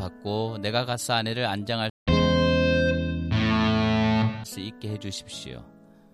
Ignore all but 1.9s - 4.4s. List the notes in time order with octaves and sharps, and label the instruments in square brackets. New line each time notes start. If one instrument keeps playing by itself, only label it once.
[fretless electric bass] E2 C#3 G#3 [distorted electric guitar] C5
[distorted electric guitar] A2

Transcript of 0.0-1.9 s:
받고 내가 가서 아내를 안장할